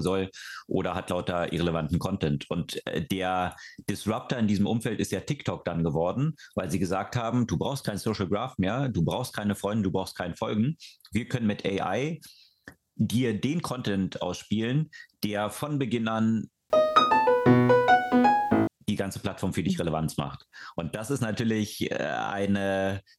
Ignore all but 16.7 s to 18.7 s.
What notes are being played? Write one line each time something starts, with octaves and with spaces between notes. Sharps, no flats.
D#5
D#6
A5
B4
B2
B4
F#5
B3
G#5
A1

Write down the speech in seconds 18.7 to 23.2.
die ganze Plattform für dich Relevanz macht. Und das ist natürlich äh, eine